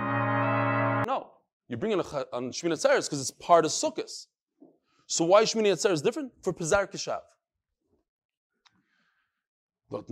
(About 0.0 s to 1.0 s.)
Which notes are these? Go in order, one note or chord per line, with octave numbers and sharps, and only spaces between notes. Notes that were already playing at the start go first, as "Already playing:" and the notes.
Already playing: A#2 G#3 C#4 D#5
E5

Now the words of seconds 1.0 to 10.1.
No. You bring it on Shmini Atzeres because it's part of Sukkot. So why Shmini Atzer is different? For Pizar Kishav.